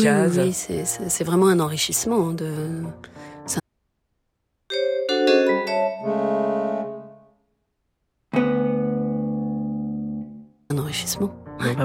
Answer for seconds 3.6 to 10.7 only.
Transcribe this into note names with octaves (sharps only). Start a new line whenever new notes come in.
G4 C5 C#5
D4 F#4 A4 C5 F#5
C#4 F#4 G#4 A4 C5 D#5
G3 B5
C#5 E5 A5
C#3 G#3 A3
D2 B3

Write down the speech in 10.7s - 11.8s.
un enrichissement. On va